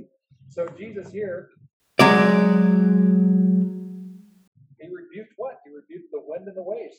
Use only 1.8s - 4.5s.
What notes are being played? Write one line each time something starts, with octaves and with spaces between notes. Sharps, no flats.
F#3 G#3 D5